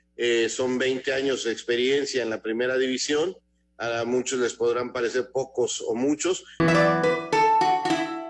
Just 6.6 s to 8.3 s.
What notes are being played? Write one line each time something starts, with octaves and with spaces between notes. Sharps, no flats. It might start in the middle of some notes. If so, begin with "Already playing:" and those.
Already playing: F#2 E3 B3 E4
E5
D5
B4
A4
F#4
F#4
E4